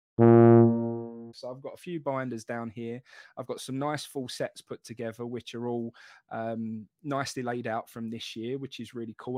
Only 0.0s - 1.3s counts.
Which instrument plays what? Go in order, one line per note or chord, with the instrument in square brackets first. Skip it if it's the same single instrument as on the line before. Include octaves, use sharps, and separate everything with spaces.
[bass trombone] A#2